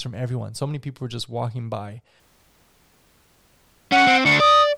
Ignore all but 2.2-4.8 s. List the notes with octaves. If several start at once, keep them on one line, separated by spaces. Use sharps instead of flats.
C#4 F#5
C4
D2 D4 C#7
D5 D#6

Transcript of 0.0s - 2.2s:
from everyone. So many people were just walking by